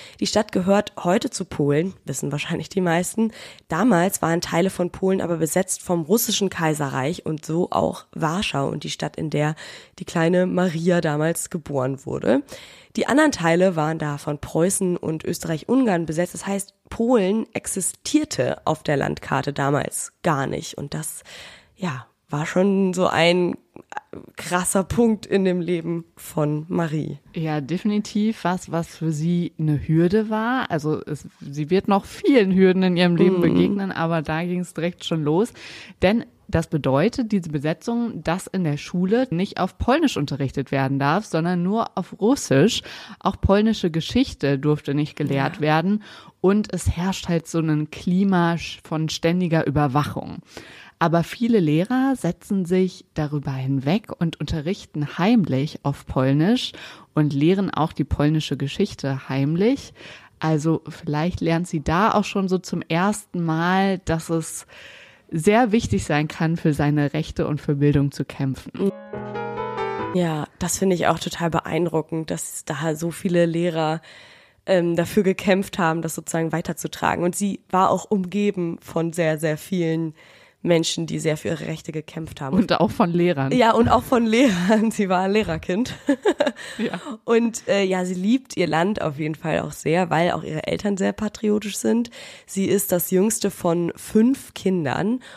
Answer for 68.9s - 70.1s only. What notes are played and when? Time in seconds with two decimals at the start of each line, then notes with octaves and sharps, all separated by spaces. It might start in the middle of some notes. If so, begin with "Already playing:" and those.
Already playing: G#3 C#5
69.13 B2 G#3
69.34 G#4 A#4
69.57 A4 B4
69.77 G4 A4
69.99 A2 B4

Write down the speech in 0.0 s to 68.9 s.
Die Stadt gehört heute zu Polen, wissen wahrscheinlich die meisten. Damals waren Teile von Polen aber besetzt vom russischen Kaiserreich und so auch Warschau und die Stadt, in der die kleine Maria damals geboren wurde. Die anderen Teile waren da von Preußen und Österreich-Ungarn besetzt. Das heißt, Polen existierte auf der Landkarte damals gar nicht. Und das, ja, war schon so ein krasser Punkt in dem Leben von Marie. Ja, definitiv was, was für sie eine Hürde war. Also es, sie wird noch vielen Hürden in ihrem Leben mm. begegnen, aber da ging es direkt schon los. Denn das bedeutet, diese Besetzung, dass in der Schule nicht auf Polnisch unterrichtet werden darf, sondern nur auf Russisch. Auch polnische Geschichte durfte nicht gelehrt ja. werden. Und es herrscht halt so ein Klima von ständiger Überwachung. Aber viele Lehrer setzen sich darüber hinweg und unterrichten heimlich auf Polnisch und lehren auch die polnische Geschichte heimlich. Also vielleicht lernt sie da auch schon so zum ersten Mal, dass es sehr wichtig sein kann, für seine Rechte und für Bildung zu kämpfen.